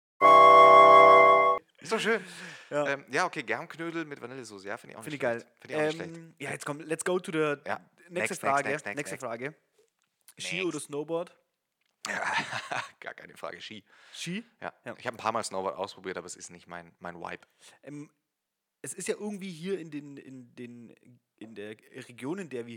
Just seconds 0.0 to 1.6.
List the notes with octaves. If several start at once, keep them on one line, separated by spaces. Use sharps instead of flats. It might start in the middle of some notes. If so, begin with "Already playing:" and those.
G2 E3 C6 C#6